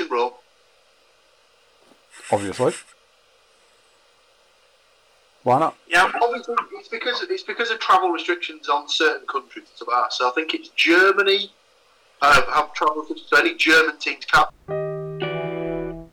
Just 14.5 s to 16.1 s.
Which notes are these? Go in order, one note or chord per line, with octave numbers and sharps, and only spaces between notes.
D#3 G4 D#5
E3 F#4 D5
D#1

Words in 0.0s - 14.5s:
in Rome. Obviously. Why not? Yeah, obviously it's because it's because of travel restrictions on certain countries. So I so I think it's Germany uh, have travel restrictions. So any German teams can't